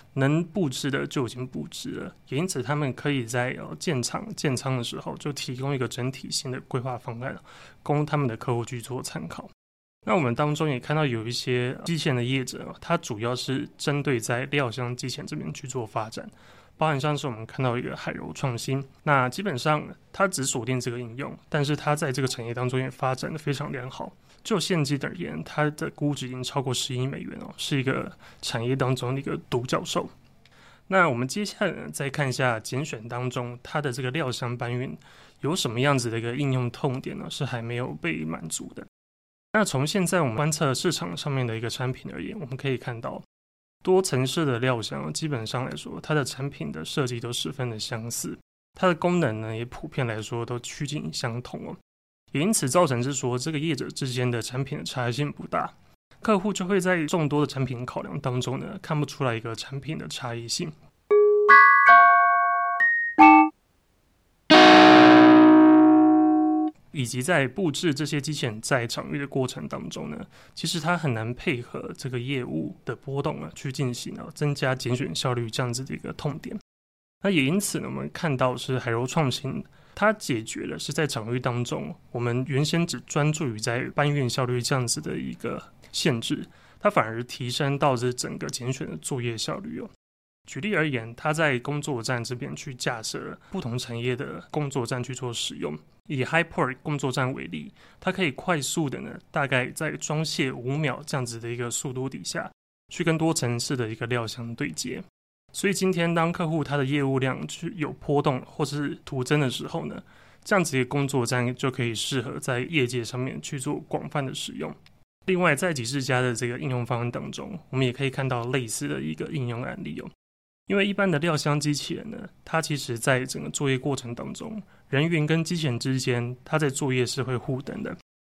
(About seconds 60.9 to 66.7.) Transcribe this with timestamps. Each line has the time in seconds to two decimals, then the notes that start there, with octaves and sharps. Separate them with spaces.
61.11 G#4
61.49 C#6 D6 F#6 G#6 B6
61.86 F5 C#6 F#6 G6 C#7
62.80 A#6
63.18 D#4 G5 A5 D6 C#7 E7
64.51 D#4 F#4